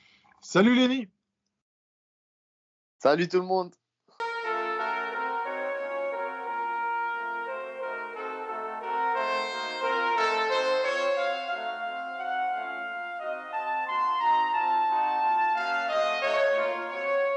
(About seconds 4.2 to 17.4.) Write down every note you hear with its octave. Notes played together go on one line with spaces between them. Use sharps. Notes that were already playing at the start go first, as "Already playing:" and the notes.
Already playing: A#4
A3 C#4 F4 A4
A3 C#4 F#4 A#4
C4 F#4 A#4
C4 D#4 F#4 C#5
A#3 C#4 F4
C4 F#4 A#4
A#3 C#4 F4 A#4
A#3 F4
A3 C4 F4
A3 C4 F#4 C5
A3 D#4 F#4 A#4
C4 D#4 F#4 A4
A3 C4 D#4 F#4 A4
C4 F#4 A#4
A3 C4 D#4 F#4 C5
A#3 D#4 F#4
C4 F4 A#4
A3 C4 D#4 A4
C4 D#4 F#4 C5
C4 F4 C#5
C4 F#4 F5
A3 D#4 F#4 F5
C4 F#4
C4 D#4 F#4 F#5
A3 C#4 F4 F5
A#3 F4
C4 D#4 F#4 D#5
C4 F#4 A5
A#3 D#4 F#4 C6
C4 D#4 F#4 A#5
C4 F4 A5
C4 D#4 F#4
A#3 F4
A#3 C#4 F#4 F5
A3 C4 F#4 D#5
A3 D#4 F#4 C#5
A#3 F4
C4 F#4 C#5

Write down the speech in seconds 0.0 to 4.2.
Salut Lenny. Salut tout le monde.